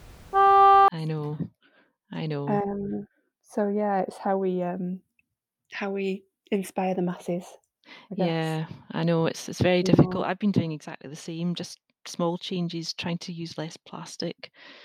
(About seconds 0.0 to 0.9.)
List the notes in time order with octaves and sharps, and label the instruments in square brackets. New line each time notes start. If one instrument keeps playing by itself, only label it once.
[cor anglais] G4